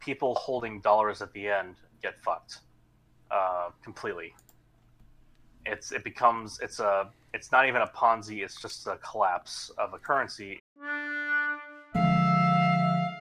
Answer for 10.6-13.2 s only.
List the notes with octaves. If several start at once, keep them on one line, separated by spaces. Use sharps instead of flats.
D4
D3 F3 G#3 E5 F5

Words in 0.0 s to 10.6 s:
people holding dollars at the end get fucked uh, completely. It's it becomes it's a it's not even a Ponzi. It's just a collapse of a currency,